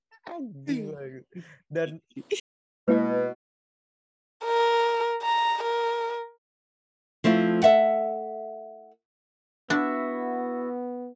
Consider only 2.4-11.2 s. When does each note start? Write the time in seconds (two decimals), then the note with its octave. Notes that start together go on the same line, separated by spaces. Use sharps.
2.88 B2 G#3 A#3 E4 B4 D#5
4.45 A#4
5.22 A#5
5.63 A#4
7.24 F3 A3 C4 E4
7.63 A4 E5 F#5
9.70 B3 D4 E4 F#4 E5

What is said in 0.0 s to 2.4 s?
anjing banget. Dan